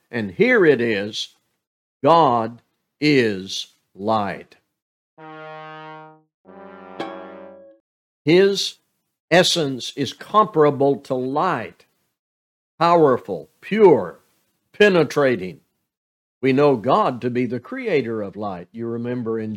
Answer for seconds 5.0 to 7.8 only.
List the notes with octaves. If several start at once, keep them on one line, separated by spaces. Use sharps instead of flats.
D#3
F#2 G3
E4 C#5 G5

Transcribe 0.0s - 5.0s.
And here it is God is light.